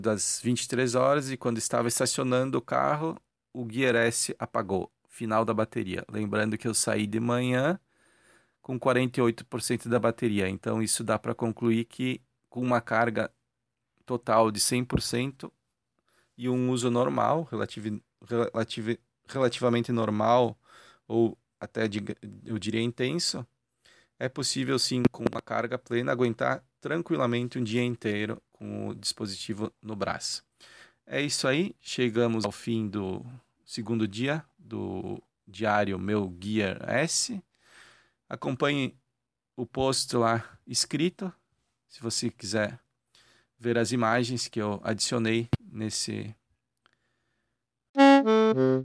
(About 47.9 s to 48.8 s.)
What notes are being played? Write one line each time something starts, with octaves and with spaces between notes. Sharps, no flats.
C#4
A3
C3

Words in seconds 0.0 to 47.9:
das 23 horas e quando estava estacionando o carro, o Gear S apagou, final da bateria. Lembrando que eu saí de manhã com 48% da bateria, então isso dá para concluir que com uma carga total de 100% e um uso normal, relativo, relativo, relativamente normal ou até eu diria intenso, é possível sim com uma carga plena aguentar tranquilamente um dia inteiro com o dispositivo no braço. É isso aí, chegamos ao fim do segundo dia do diário Meu Gear S. Acompanhe o post lá escrito, se você quiser ver as imagens que eu adicionei nesse